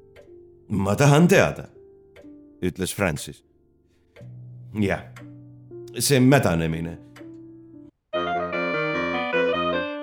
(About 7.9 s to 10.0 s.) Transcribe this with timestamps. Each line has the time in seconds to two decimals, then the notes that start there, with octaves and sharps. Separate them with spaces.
8.14 F2 D#5
8.27 F5
8.33 F2
8.40 D#5
8.53 F2 D5
8.73 D#3
8.93 F2
9.13 B3
9.33 F2 B4
9.48 D5
9.53 F2 D#5
9.73 D4 C5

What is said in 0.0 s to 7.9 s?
ma tahan teada, ütles Francis. jah, see mädanemine.